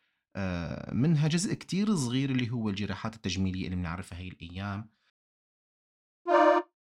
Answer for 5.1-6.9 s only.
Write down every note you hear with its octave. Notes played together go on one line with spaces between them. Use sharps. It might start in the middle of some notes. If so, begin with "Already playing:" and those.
D#4 F4 D5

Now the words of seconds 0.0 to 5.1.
آه، منها جزء كتير صغير اللي هو الجراحات التجميلية اللي بنعرفها هي الأيام.